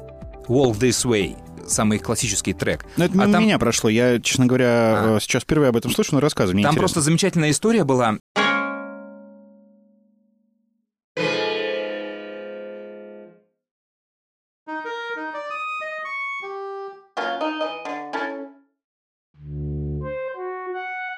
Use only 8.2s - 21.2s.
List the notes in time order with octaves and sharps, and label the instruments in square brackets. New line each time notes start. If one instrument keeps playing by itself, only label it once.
[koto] G#3 A#3 C#4 A#4 C5 C#5
[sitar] G#2 F3 B4 [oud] B2 A4
[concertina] D#4
A#4
D#4
D5
D#6
D#5
C#6
G4
[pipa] F#3 A#3 C#4 F4
D#4
E3 D#5
D3
C#4 E4 A4
[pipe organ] D2
C5
F#4
F#5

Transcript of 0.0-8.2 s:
Walk This Way. Самый классический трек. Но это А там- меня прошло. Я, честно говоря, э, сейчас впервые об этом слышу, но рассказывай, мне Там интересно. просто замечательная история была.